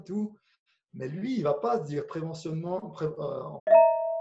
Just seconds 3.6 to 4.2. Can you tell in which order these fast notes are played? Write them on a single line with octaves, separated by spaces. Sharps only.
D#5 E5 A#5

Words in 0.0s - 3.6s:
tout. Mais lui, il va pas se dire préventionnement, euh, en